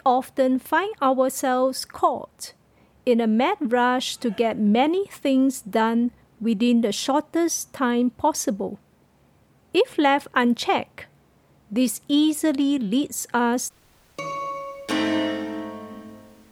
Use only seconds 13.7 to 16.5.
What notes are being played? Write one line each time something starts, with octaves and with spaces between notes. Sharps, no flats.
C#5
G#2 A3 C4 D#4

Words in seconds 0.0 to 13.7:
often find ourselves caught in a mad rush to get many things done within the shortest time possible. If left unchecked, this easily leads us